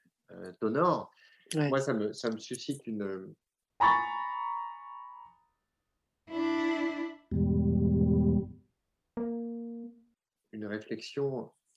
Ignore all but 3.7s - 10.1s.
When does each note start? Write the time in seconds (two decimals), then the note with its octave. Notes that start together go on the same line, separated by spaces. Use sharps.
3.80 G#5 A#5 B5 C#6 A6
6.29 D4 E4
7.31 E2 G#2 B2 G3
9.17 A#3